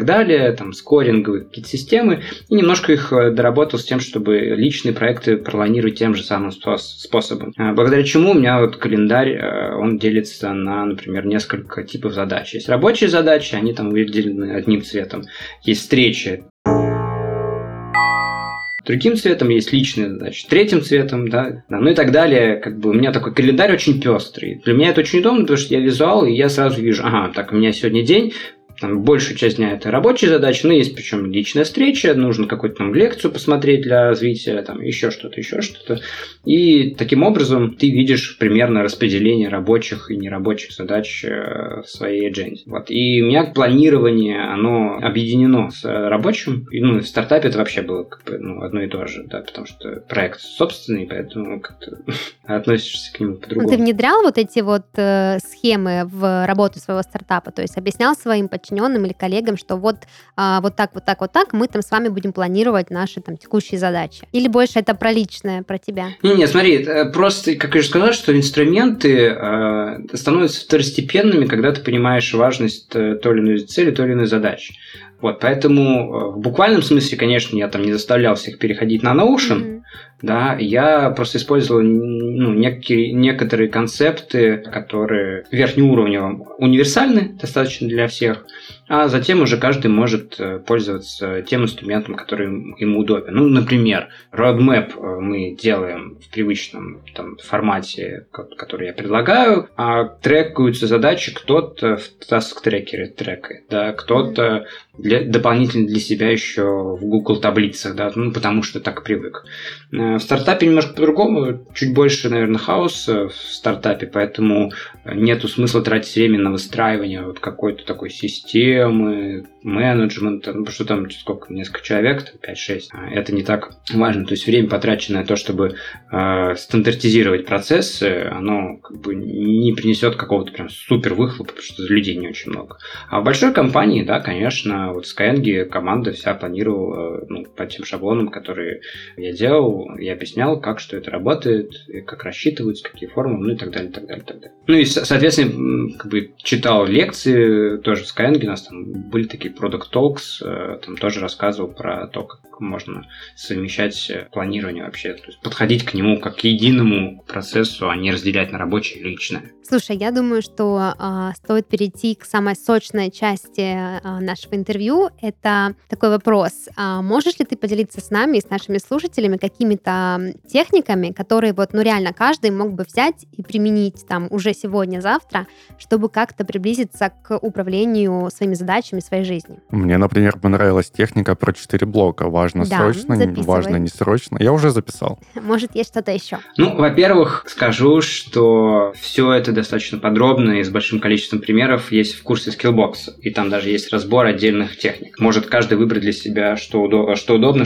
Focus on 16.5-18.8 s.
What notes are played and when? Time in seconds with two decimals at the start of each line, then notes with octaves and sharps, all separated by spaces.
16.66 A#1 G#4 A4
17.94 G#5 B5 C#6 D#6 B6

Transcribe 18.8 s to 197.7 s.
другим цветом, есть личные задачи третьим цветом, да, ну и так далее. Как бы у меня такой календарь очень пестрый. Для меня это очень удобно, потому что я визуал, и я сразу вижу, ага, так, у меня сегодня день, там, большая часть дня это рабочие задачи, но есть причем личная встреча, нужно какую-то там лекцию посмотреть для развития, там еще что-то, еще что-то. И таким образом ты видишь примерно распределение рабочих и нерабочих задач э, в своей agenda. Вот. И у меня планирование, оно объединено с рабочим. И, ну, в стартапе это вообще было как бы, ну, одно и то же, да, потому что проект собственный, поэтому как-то относишься к нему по-другому. Ты внедрял вот эти вот э, схемы в работу своего стартапа, то есть объяснял своим подчиненным или коллегам, что вот, а, вот так, вот так, вот так мы там с вами будем планировать наши там текущие задачи? Или больше это про личное, про тебя? Не-не, смотри, э, просто, как я уже сказал, что инструменты э, становятся второстепенными, когда ты понимаешь важность э, той или иной цели, той или иной задачи. Вот, поэтому в буквальном смысле, конечно, я там не заставлял всех переходить на Notion, mm-hmm да, я просто использовал ну, некие, некоторые концепты, которые верхнеуровнево универсальны достаточно для всех, а затем уже каждый может э, пользоваться тем инструментом, который ему удобен. Ну, например, roadmap э, мы делаем в привычном там, формате, который я предлагаю, а трекаются задачи кто-то в task-трекере трекает, да, кто-то для, дополнительно для себя еще в Google таблицах, да, ну, потому что так привык. Э, в стартапе немножко по-другому, чуть больше, наверное, хаоса в стартапе, поэтому нету смысла тратить время на выстраивание вот какой-то такой системы, менеджмента, ну, что там сколько, несколько человек, 5-6, а это не так важно. То есть время, потраченное на то, чтобы э, стандартизировать процессы, оно как бы не принесет какого-то прям супер выхлопа, потому что людей не очень много. А в большой компании, да, конечно, вот в Skyeng команда вся планировала ну, по тем шаблонам, которые я делал, я объяснял, как что это работает, как рассчитываются, какие формы, ну и так далее, так далее, так далее. Ну и, соответственно, как бы читал лекции тоже в Skyeng, у нас там были такие Product Talks, э, там тоже рассказывал про то, как можно совмещать э, планирование вообще, то есть подходить к нему как к единому процессу, а не разделять на рабочее и личное. Слушай, я думаю, что э, стоит перейти к самой сочной части э, нашего интервью. Это такой вопрос. А можешь ли ты поделиться с нами и с нашими слушателями какими-то техниками, которые вот, ну реально каждый мог бы взять и применить там уже сегодня-завтра, чтобы как-то приблизиться к управлению своими задачами, своей жизнью? Мне, например, понравилась техника про четыре блока. Важно да, срочно, записывай. важно не срочно. Я уже записал. Может, есть что-то еще? Ну, во-первых, скажу, что все это достаточно подробно и с большим количеством примеров есть в курсе Skillbox. И там даже есть разбор отдельных техник. Может каждый выбрать для себя, что, удо- что удобно,